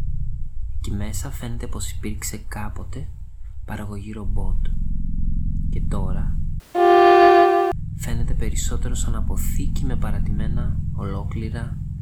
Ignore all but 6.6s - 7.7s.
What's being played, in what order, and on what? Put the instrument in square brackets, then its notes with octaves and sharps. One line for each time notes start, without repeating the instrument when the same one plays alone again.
[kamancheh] F4 G4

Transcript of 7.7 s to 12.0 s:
φαίνεται περισσότερο σαν αποθήκη με παρατημένα ολόκληρα